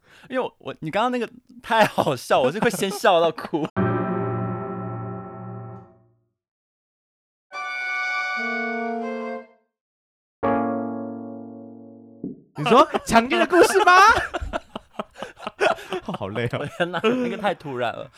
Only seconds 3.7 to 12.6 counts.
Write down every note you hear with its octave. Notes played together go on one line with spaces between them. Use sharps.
A#1 F#2 G3 D4 D6 G6
D5 F#5 D6
A3 A#3
C5
A2 A#3 C#4 G#4 D5 G#5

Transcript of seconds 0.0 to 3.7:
因为我，你刚刚那个太好笑，我是会先笑到哭。